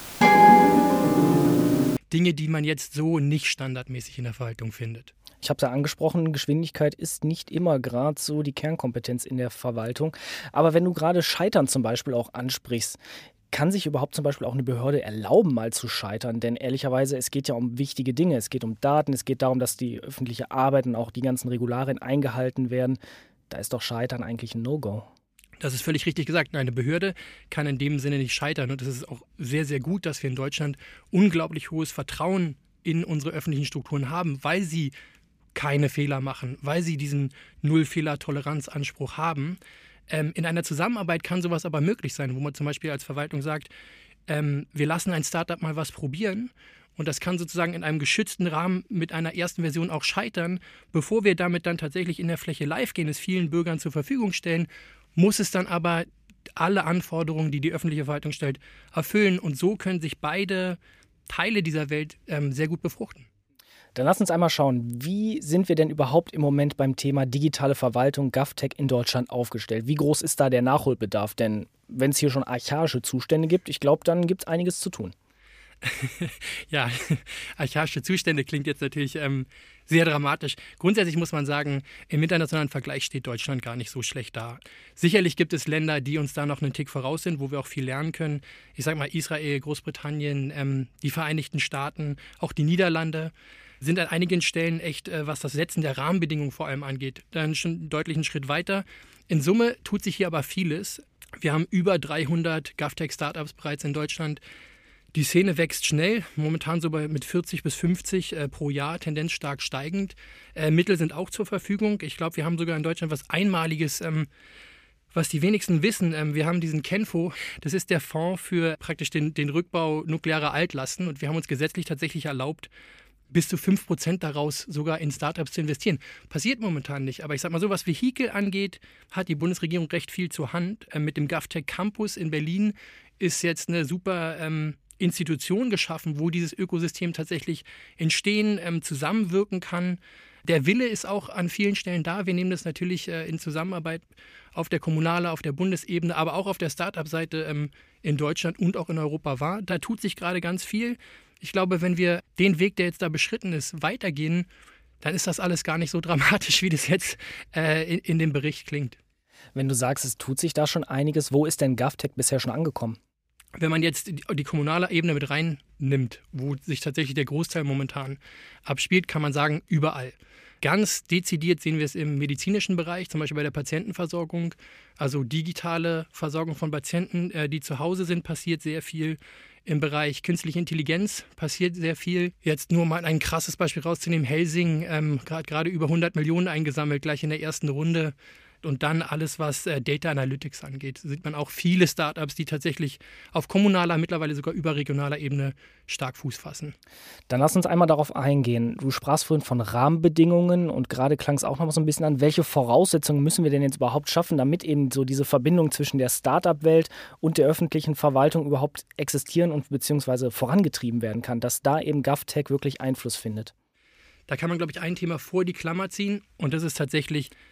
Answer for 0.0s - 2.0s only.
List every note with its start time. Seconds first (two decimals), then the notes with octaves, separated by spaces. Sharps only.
0.21 G3 B3 G#4 D5 G#5
0.35 F3 G#3
0.49 G3 B3
0.62 B3 D4
0.71 D#4
0.75 B3 D4
0.90 G#3 C4
1.03 C3 D#3
1.17 D3 F3
1.31 D3 F3
1.45 B2 D3
1.59 B2
1.72 C3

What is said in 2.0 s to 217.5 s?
Dinge, die man jetzt so nicht standardmäßig in der Verwaltung findet. Ich habe es ja angesprochen, Geschwindigkeit ist nicht immer gerade so die Kernkompetenz in der Verwaltung. Aber wenn du gerade Scheitern zum Beispiel auch ansprichst, kann sich überhaupt zum Beispiel auch eine Behörde erlauben, mal zu scheitern? Denn ehrlicherweise, es geht ja um wichtige Dinge. Es geht um Daten, es geht darum, dass die öffentliche Arbeit und auch die ganzen Regularien eingehalten werden. Da ist doch Scheitern eigentlich ein No-Go. Das ist völlig richtig gesagt. Eine Behörde kann in dem Sinne nicht scheitern. Und es ist auch sehr, sehr gut, dass wir in Deutschland unglaublich hohes Vertrauen in unsere öffentlichen Strukturen haben, weil sie keine Fehler machen, weil sie diesen Null-Fehler-Toleranz-Anspruch haben. Ähm, in einer Zusammenarbeit kann sowas aber möglich sein, wo man zum Beispiel als Verwaltung sagt, ähm, wir lassen ein Startup mal was probieren und das kann sozusagen in einem geschützten Rahmen mit einer ersten Version auch scheitern. Bevor wir damit dann tatsächlich in der Fläche live gehen, es vielen Bürgern zur Verfügung stellen, muss es dann aber alle Anforderungen, die die öffentliche Verwaltung stellt, erfüllen. Und so können sich beide Teile dieser Welt ähm, sehr gut befruchten. Dann lass uns einmal schauen, wie sind wir denn überhaupt im Moment beim Thema digitale Verwaltung GovTech in Deutschland aufgestellt? Wie groß ist da der Nachholbedarf? Denn wenn es hier schon archaische Zustände gibt, ich glaube, dann gibt es einiges zu tun. ja, archaische Zustände klingt jetzt natürlich ähm, sehr dramatisch. Grundsätzlich muss man sagen, im internationalen Vergleich steht Deutschland gar nicht so schlecht da. Sicherlich gibt es Länder, die uns da noch einen Tick voraus sind, wo wir auch viel lernen können. Ich sage mal Israel, Großbritannien, ähm, die Vereinigten Staaten, auch die Niederlande sind an einigen Stellen echt, äh, was das Setzen der Rahmenbedingungen vor allem angeht, dann schon einen deutlichen Schritt weiter. In Summe tut sich hier aber vieles. Wir haben über 300 GovTech-Startups bereits in Deutschland. Die Szene wächst schnell, momentan so bei, mit 40 bis 50 äh, pro Jahr, Tendenz stark steigend. Äh, Mittel sind auch zur Verfügung. Ich glaube, wir haben sogar in Deutschland was Einmaliges, ähm, was die wenigsten wissen. Ähm, wir haben diesen Kenfo, das ist der Fonds für praktisch den, den Rückbau nuklearer Altlasten und wir haben uns gesetzlich tatsächlich erlaubt, bis zu 5% daraus sogar in Startups zu investieren. Passiert momentan nicht. Aber ich sag mal so, was Vehikel angeht, hat die Bundesregierung recht viel zur Hand. Äh, mit dem GovTech Campus in Berlin ist jetzt eine super ähm, Institution geschaffen, wo dieses Ökosystem tatsächlich entstehen, ähm, zusammenwirken kann. Der Wille ist auch an vielen Stellen da. Wir nehmen das natürlich äh, in Zusammenarbeit auf der kommunale, auf der Bundesebene, aber auch auf der Start-up-Seite ähm, in Deutschland und auch in Europa wahr. Da tut sich gerade ganz viel. Ich glaube, wenn wir den Weg, der jetzt da beschritten ist, weitergehen, dann ist das alles gar nicht so dramatisch, wie das jetzt äh, in, in dem Bericht klingt. Wenn du sagst, es tut sich da schon einiges, wo ist denn GovTech bisher schon angekommen? Wenn man jetzt die kommunale Ebene mit reinnimmt, wo sich tatsächlich der Großteil momentan abspielt, kann man sagen, überall. Ganz dezidiert sehen wir es im medizinischen Bereich, zum Beispiel bei der Patientenversorgung. Also digitale Versorgung von Patienten, äh, die zu Hause sind, passiert sehr viel. Im Bereich künstliche Intelligenz passiert sehr viel. Jetzt nur mal ein krasses Beispiel rauszunehmen. Helsing ähm, hat gerade über 100 Millionen eingesammelt, gleich in der ersten Runde und dann alles, was äh, Data Analytics angeht, sieht man auch viele Startups, die tatsächlich auf kommunaler, mittlerweile sogar überregionaler Ebene stark Fuß fassen. Dann lass uns einmal darauf eingehen. Du sprachst vorhin von Rahmenbedingungen und gerade klang es auch noch mal so ein bisschen an, welche Voraussetzungen müssen wir denn jetzt überhaupt schaffen, damit eben so diese Verbindung zwischen der Startup-Welt und der öffentlichen Verwaltung überhaupt existieren und beziehungsweise vorangetrieben werden kann, dass da eben GovTech wirklich Einfluss findet. Da kann man, glaube ich, ein Thema vor die Klammer ziehen und das ist tatsächlich